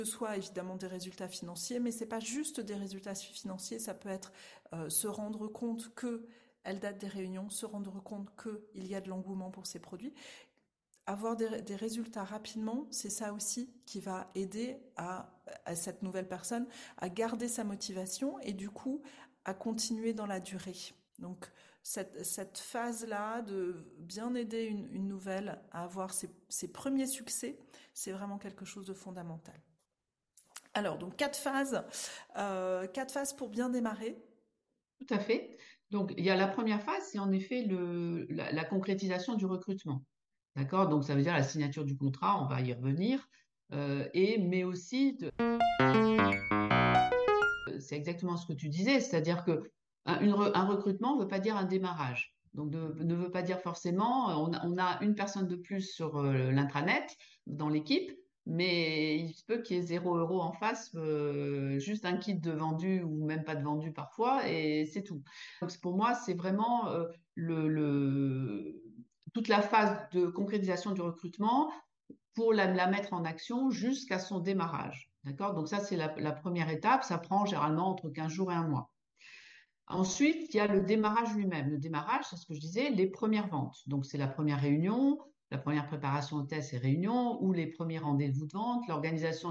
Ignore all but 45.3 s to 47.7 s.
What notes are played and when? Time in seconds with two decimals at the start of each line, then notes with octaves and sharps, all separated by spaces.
45.39 A#3
45.60 F5
45.79 C3
45.94 A3
46.18 G2
46.32 C#7
46.51 G#2
46.71 B1
46.95 F#5
47.12 B4
47.28 G#4
47.42 F6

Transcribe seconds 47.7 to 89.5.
c'est exactement ce que tu disais, c'est-à-dire que un, recrutement ne veut pas dire un démarrage. Donc, ne veut pas dire forcément, on a, on a une personne de plus sur euh, l'intranet dans l'équipe, mais il se peut qu'il y ait zéro euro en face, euh, juste un kit de vendu ou même pas de vendu parfois, et c'est tout. Donc, pour moi, c'est vraiment euh, le, le, toute la phase de concrétisation du recrutement pour la, mettre en action jusqu'à son démarrage. D'accord? Donc, ça, c'est la, la première étape. Ça prend généralement entre 15 jours et un mois. Ensuite, il y a le démarrage lui-même. Le démarrage, c'est ce que je disais, les premières ventes. Donc, c'est la première réunion, la première préparation au test et réunion, ou les premiers rendez-vous de vente, l'organisation